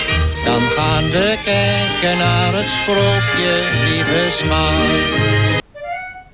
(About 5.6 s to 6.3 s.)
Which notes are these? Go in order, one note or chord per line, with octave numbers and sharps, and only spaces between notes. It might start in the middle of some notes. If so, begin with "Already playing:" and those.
D5
F5
F#5